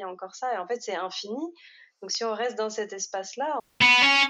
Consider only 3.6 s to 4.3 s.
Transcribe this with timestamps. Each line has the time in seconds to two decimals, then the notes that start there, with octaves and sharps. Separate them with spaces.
3.82 B3
4.03 C#4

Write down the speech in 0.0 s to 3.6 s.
y a encore ça, et en fait, c'est infini. Donc si on reste dans cet espace-là,